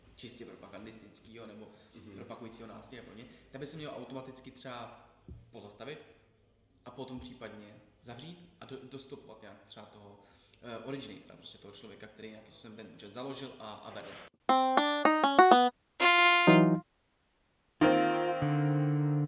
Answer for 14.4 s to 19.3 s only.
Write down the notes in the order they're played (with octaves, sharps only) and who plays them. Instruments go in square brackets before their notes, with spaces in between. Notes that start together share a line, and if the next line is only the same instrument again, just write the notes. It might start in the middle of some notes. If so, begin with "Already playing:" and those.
[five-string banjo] C4
D4
D#4
C#4
F#4
B3
[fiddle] F4
[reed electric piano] E3 F#3 D#4
[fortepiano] D#3 A#3 C4 [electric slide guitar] F4
[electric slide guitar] D3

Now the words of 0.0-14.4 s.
čistě propagandistického nebo mm-hmm. propagujícího nástroje a podobně, tak by se mělo automaticky třeba pozastavit a potom případně zavřít a do, dostupovat nějak třeba toho uh, originatora, prostě toho člověka, který nějakým způsobem ten účet založil a, a vedl.